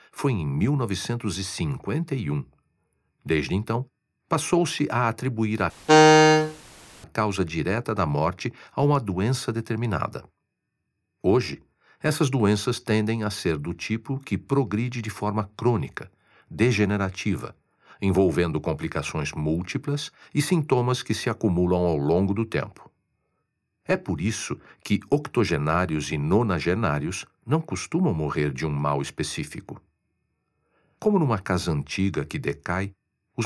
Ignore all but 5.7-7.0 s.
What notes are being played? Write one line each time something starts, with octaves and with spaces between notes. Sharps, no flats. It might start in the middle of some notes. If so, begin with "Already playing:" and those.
D#3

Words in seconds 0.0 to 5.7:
foi em 1951. Desde então, passou-se a atribuir a